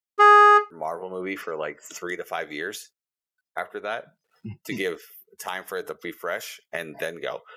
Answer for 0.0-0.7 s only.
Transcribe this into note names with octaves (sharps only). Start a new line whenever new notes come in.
G#4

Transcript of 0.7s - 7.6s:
Marvel movie for like three to five years after that to give time for it to be fresh and then go.